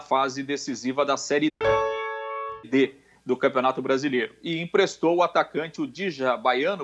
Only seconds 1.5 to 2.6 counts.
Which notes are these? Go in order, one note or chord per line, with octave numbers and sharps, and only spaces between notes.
A4 C#5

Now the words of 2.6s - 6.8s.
D do Campeonato Brasileiro. E emprestou o atacante, o Dija Baiano,